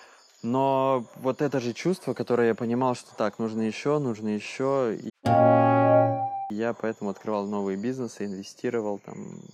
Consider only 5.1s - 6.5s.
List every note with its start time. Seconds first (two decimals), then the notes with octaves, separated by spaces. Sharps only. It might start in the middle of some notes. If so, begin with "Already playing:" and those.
5.26 A#2 C#4 F#4 D#5 G5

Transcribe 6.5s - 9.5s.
я поэтому открывал новые бизнесы, инвестировал там.